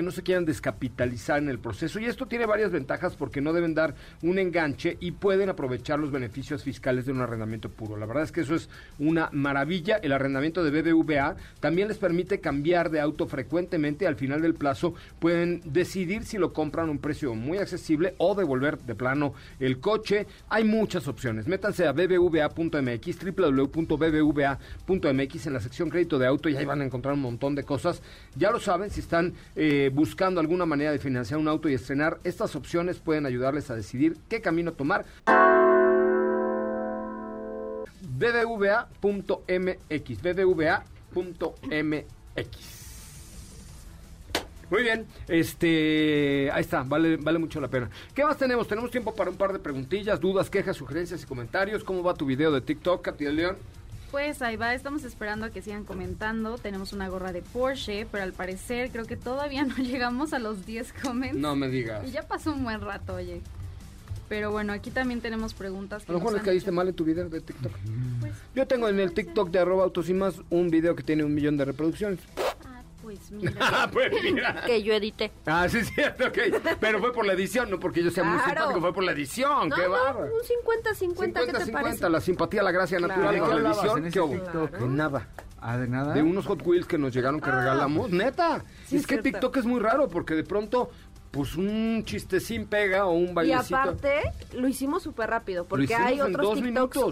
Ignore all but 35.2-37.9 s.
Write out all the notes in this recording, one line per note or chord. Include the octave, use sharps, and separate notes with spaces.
A3 C4 E4 F#4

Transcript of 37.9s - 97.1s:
bbva.mx, bbva.mx. Muy bien, este, ahí está, vale, vale mucho la pena. ¿Qué más tenemos? Tenemos tiempo para un par de preguntillas, dudas, quejas, sugerencias y comentarios. ¿Cómo va tu video de TikTok, Katy de León? Pues ahí va, estamos esperando a que sigan comentando. Tenemos una gorra de Porsche, pero al parecer creo que todavía no llegamos a los 10 comments. No me digas. Y ya pasó un buen rato, oye. Pero bueno, aquí también tenemos preguntas. A lo mejor han caíste hecho. mal en tu video de TikTok. Pues, Yo tengo en el TikTok de arroba autos y más un video que tiene un millón de reproducciones. Ah, pues mira. Ah, pues mira. Que yo edité. Ah, sí, es cierto, ok. Pero fue por la edición, no porque yo sea muy Claro. simpático, fue por la edición. No, ¡Qué no, bárbaro! un 50-50, ¿qué te 50-50, parece? la simpatía, la gracia Claro. natural ¿De con la edición. ¿Qué hubo? De nada. Ah, de nada. De unos Hot Wheels que nos llegaron que regalamos. Neta. Sí, es es que cierto. TikTok es muy raro porque de pronto, pues un chistecín pega o un Y bailecito. aparte, lo hicimos súper rápido, porque hay otros TikToks minutos.